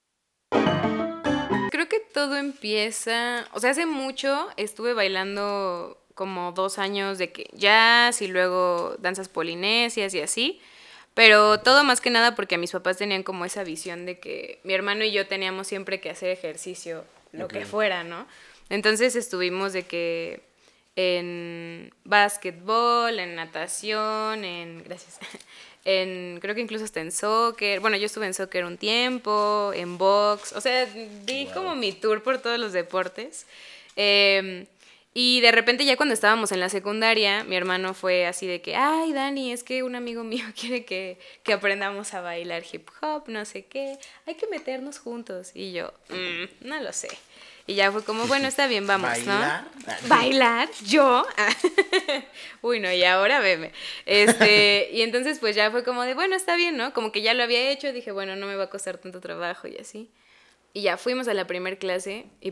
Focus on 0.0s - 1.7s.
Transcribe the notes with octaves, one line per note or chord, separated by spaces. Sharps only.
A3 C#4 D#4 G4 A#4 B4
G#1 D3 F3 D#5 F#7
A3 D#4
E4
D2 C4 D4 G#6
C3 G#3 B5 A#6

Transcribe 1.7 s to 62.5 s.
creo que todo empieza, o sea, hace mucho estuve bailando como dos años de que jazz y luego danzas polinesias y así, pero todo más que nada porque mis papás tenían como esa visión de que mi hermano y yo teníamos siempre que hacer ejercicio, lo que fuera, ¿no? Entonces estuvimos de que en básquetbol, en natación, en gracias. En creo que incluso hasta en soccer. Bueno, yo estuve en soccer un tiempo, en box, o sea, di Wow. como mi tour por todos los deportes. Em, y de repente ya cuando estábamos en la secundaria, mi hermano fue así de que, ay, Dani, es que un amigo mío quiere que, que aprendamos a bailar hip hop, no sé qué, hay que meternos juntos. Y yo, "Mm, no lo sé. Y ya fue como, bueno, está bien, vamos, ¿Bailar? ¿no? ¿Bailar? ¿Yo? Uy, no, y ahora veme. Este, y entonces pues ya fue como de, bueno, está bien, ¿no? Como que ya lo había hecho, dije, bueno, no me va a costar tanto trabajo y así. Y ya fuimos a la primer clase y